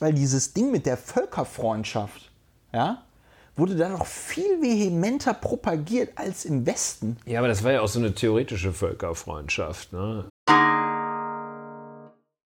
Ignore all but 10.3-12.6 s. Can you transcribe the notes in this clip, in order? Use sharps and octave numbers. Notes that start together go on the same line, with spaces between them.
D3 A#3 D#4 G#4